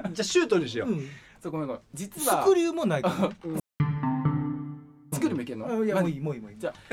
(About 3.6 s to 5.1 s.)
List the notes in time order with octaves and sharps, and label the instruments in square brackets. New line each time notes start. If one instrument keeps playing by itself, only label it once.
[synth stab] D3
C3
D3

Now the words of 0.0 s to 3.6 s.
じゃあシュートにしよう。うんそうごめんごめん。実スはクリューもないからうん。